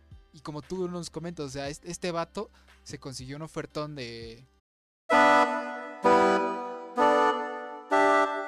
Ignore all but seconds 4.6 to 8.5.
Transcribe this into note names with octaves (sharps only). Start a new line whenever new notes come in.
B3 D4 B4 E5
G3 B3 E4 B4
B3 D4 A4 D5
D4 G4 E5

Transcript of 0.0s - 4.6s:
Y como tú nos comentas, o sea, este, este vato se consiguió un ofertón de